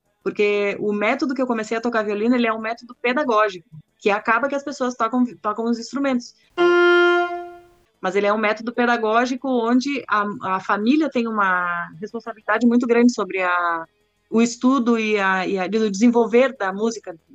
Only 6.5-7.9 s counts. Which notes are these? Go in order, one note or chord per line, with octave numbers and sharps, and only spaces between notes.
F4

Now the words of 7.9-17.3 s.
Mas ele é um método pedagógico onde a, a família tem uma responsabilidade muito grande sobre a, o estudo e, a, e a, o desenvolver da música